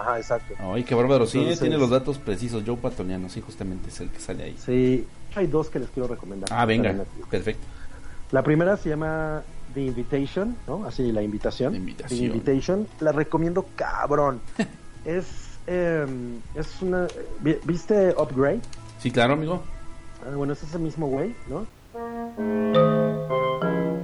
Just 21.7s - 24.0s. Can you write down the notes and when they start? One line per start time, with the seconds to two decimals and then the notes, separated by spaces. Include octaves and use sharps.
21.94 A#3
22.37 G#2 A3
22.73 D#3 C5 D#6
23.30 C3 C6
23.62 C#2 F3 E4